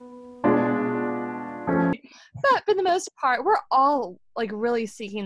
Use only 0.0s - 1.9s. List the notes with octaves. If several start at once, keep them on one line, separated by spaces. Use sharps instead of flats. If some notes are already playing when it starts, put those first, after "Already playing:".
Already playing: B3
B2 G#3 D4 F4
F3 A3 C#4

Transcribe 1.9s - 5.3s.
but for the most part we're all like really seeking